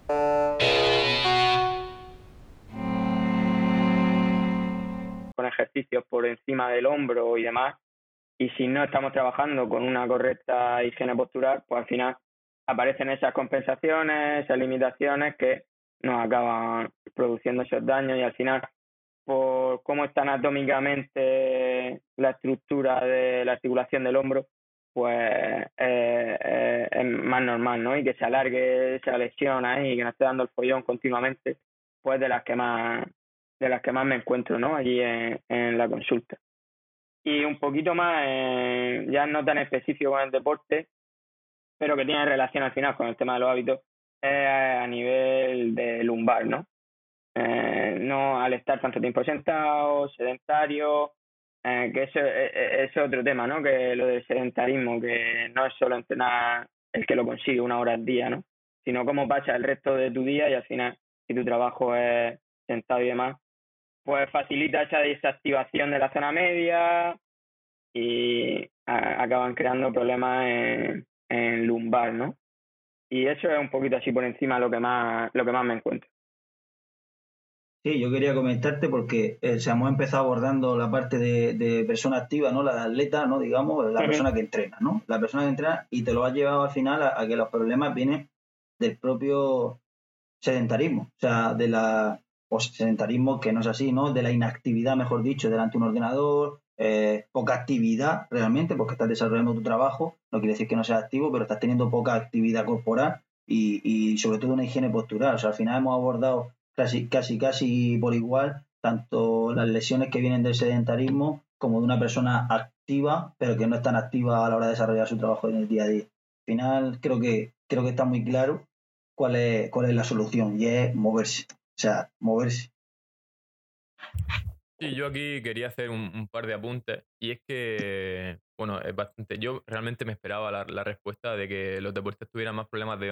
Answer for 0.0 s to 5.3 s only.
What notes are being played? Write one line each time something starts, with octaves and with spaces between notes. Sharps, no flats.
D3
C#2 B2
F#4
A2 F#3 C4